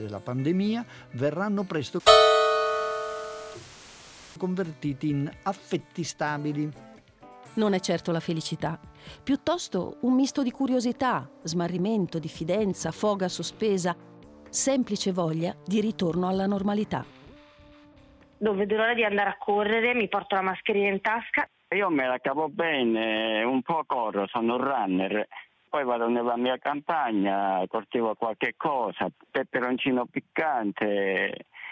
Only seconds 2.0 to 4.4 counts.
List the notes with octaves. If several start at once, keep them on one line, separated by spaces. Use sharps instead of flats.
A4 D#5 E5 F#5 C#6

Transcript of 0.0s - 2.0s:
della pandemia, verranno presto